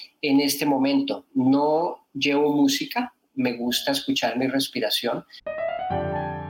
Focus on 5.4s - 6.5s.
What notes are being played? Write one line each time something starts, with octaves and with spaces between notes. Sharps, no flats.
D#5
E5
F5
F#5
F2 D3 G3 G5
A5
G#5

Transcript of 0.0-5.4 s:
en este momento. No llevo música, me gusta escuchar mi respiración.